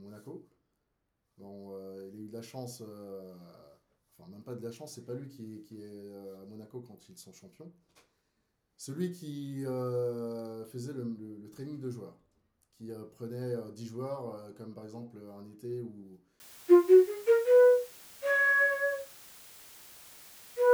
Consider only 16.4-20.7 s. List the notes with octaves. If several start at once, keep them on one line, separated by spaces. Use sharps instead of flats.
F4
F#4
G#4
A#4
B4
C#5
B4